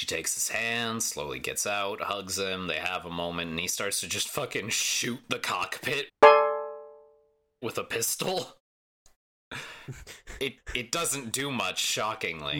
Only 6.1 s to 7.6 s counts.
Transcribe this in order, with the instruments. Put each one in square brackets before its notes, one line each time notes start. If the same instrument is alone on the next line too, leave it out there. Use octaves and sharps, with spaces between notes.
[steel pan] A4 D5 G#5 C6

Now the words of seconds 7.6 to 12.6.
with a pistol. it it doesn't do much, shockingly.